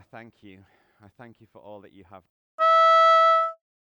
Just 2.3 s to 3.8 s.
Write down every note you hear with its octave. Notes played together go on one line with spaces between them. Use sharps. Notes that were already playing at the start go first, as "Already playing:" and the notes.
E5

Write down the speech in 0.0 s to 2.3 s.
I thank you. I thank you for all that you have